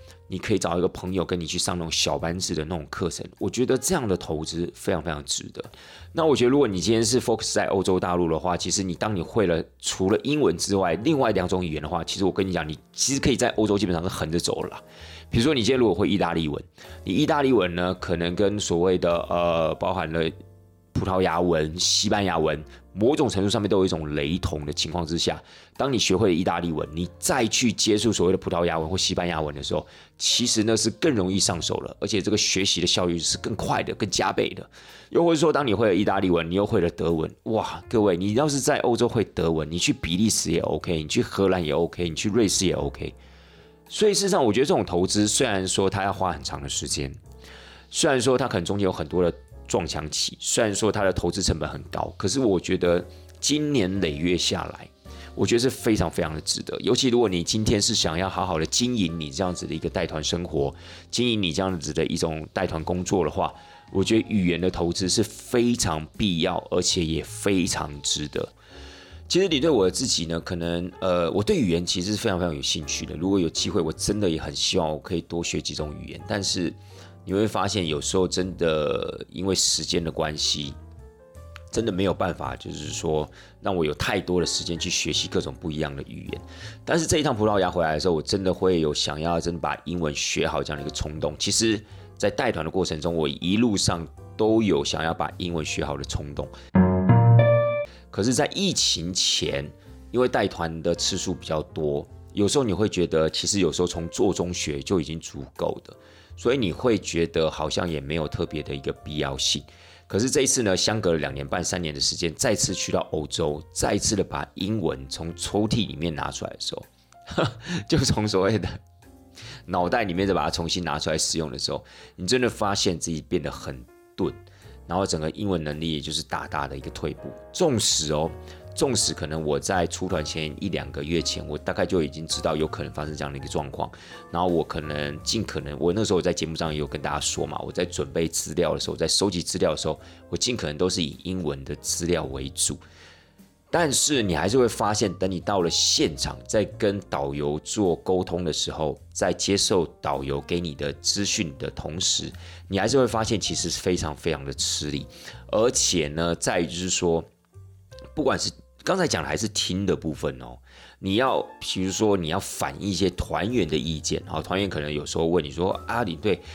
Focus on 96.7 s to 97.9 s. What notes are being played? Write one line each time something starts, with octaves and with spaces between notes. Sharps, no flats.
F#2
A#2
D5